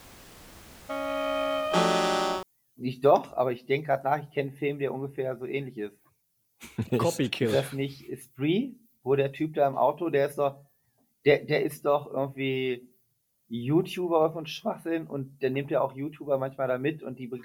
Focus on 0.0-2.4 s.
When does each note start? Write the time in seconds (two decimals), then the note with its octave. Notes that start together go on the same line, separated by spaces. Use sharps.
0.90 C#4 D#5
1.74 F3 F#3 A3 D4 G4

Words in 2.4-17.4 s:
Nicht doch, aber ich denke gerade nach, ich kenne einen Film, der ungefähr so ähnlich ist. Copy Ist Kill. das nicht Spree, wo der Typ da im Auto, der ist doch, der, der ist doch irgendwie YouTuber von Schwachsinn und der nimmt ja auch YouTuber manchmal da mit und die bringt